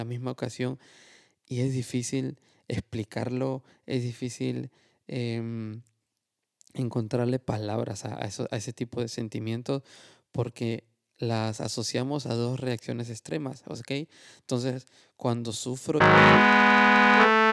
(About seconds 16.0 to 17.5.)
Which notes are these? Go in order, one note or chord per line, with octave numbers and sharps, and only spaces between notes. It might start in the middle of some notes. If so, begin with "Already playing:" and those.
Already playing: G#2 D#3 F#3
G#3 B3
A3